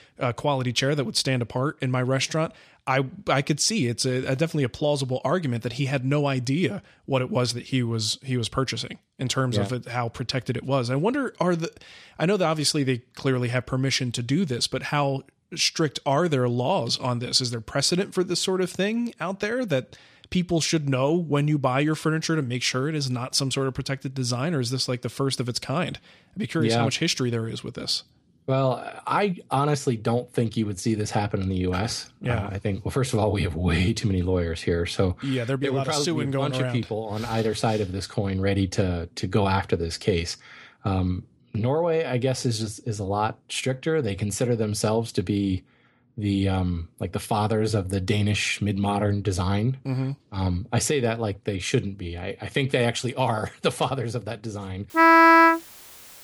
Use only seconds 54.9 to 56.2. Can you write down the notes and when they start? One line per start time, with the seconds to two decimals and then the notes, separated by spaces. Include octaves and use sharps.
54.97 E4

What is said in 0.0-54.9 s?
uh, quality chair that would stand apart in my restaurant, I I could see it's a, a definitely a plausible argument that he had no idea what it was that he was he was purchasing in terms of it, how protected it was. I wonder are the I know that obviously they clearly have permission to do this, but how strict are their laws on this? Is there precedent for this sort of thing out there that people should know when you buy your furniture to make sure it is not some sort of protected design, or is this like the first of its kind? I'd be curious how much history there is with this. Well, I honestly don't think you would see this happen in the U.S. Yeah. Uh, I think. Well, first of all, we have way too many lawyers here, so Yeah, there'd be a there lot of suing a going bunch around. of people on either side of this coin ready to to go after this case. Um, Norway, I guess, is just is a lot stricter. They consider themselves to be the um, like the fathers of the Danish mid modern design. Mm-hmm. Um, I say that like they shouldn't be. I, I think they actually are the fathers of that design.